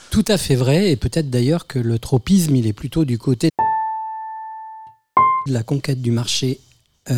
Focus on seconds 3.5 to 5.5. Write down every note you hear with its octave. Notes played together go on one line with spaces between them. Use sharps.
A5
C6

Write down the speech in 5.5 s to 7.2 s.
de la conquête du marché